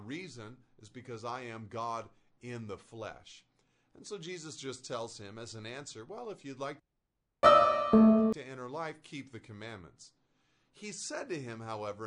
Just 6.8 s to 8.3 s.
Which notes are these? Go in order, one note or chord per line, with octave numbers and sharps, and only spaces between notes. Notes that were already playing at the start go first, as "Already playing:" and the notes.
D5 D#5 E6
A3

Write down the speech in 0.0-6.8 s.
reason is because I am God in the flesh? And so Jesus just tells him as an answer, Well, if you'd like